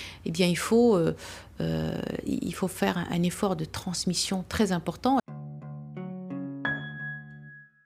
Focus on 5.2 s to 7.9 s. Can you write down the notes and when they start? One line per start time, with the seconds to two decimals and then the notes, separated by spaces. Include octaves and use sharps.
5.28 D2
5.62 D2
5.97 F#3
6.30 C#3
6.65 D2 G#6
7.00 D2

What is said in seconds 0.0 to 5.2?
eh bien il faut, euh, euh, il faut faire un, effort de transmission très important.